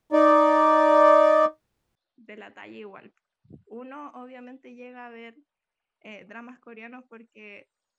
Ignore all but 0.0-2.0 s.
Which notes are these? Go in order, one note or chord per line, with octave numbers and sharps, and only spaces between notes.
D#4 D5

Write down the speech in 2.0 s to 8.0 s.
de la talla igual. Uno obviamente llega a ver dramas coreanos porque